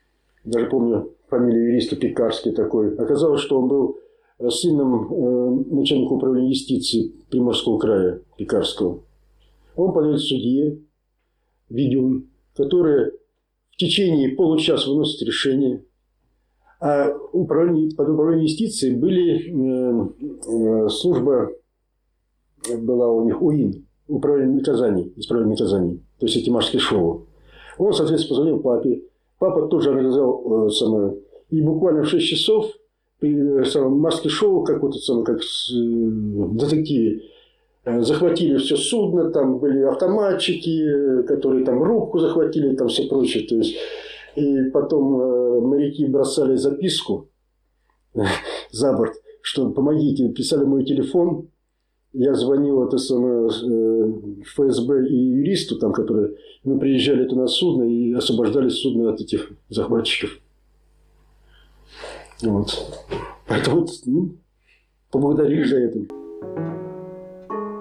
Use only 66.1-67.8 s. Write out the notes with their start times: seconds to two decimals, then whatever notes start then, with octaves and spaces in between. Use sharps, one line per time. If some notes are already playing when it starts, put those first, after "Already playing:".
Already playing: C#4 E4 G#4
66.42 F#3
66.57 E3
66.69 F#3
67.50 G#3 D#4 A4 E5 A5 C#6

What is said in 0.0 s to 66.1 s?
даже помню фамилию юриста Пекарский такой, оказалось, что он был сыном э, начальника управления юстиции Приморского края Пекарского. Он подает судье, Видюн, который в течение получаса выносит решение. А управление, под управлением юстиции были э, э, служба была у них УИН, управление наказаний, исправление наказаний, то есть эти морские шоу. Он, соответственно, позвонил папе. Папа тоже организовал э, самое. И буквально в 6 часов при э, маске шоу, как вот самое, как э, детективе, Э, захватили все судно, там были автоматчики, которые там рубку захватили, там все прочее. То есть, и потом э, моряки бросали записку за борт, что помогите, писали мой телефон, я звонил это самое, э, ФСБ и юристу, там, которые мы приезжали это на судно и освобождали судно от этих захватчиков. Вот. Это вот, ну, поблагодарили за это.